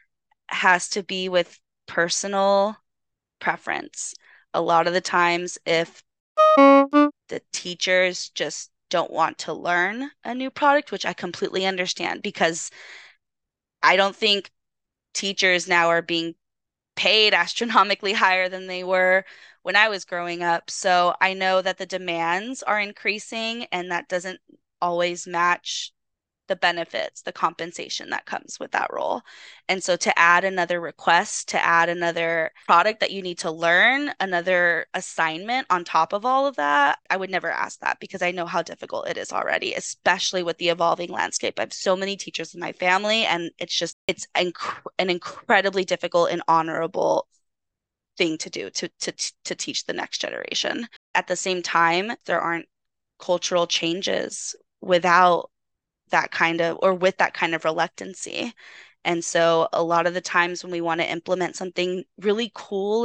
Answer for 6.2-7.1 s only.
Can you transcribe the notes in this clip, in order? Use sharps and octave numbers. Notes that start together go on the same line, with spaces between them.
D#5
C#4
D4